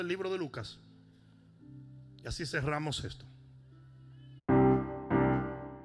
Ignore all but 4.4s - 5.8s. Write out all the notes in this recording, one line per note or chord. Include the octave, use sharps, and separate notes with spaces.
C2 C3 G3 D4
C2 C3 G3 D4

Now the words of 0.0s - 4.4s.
del libro de Lucas. Y así cerramos esto.